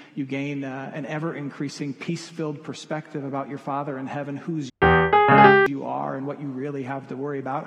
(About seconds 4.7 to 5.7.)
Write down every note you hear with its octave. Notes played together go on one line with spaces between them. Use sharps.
E2 G4
G#4
C#3 G#3
G#4
G4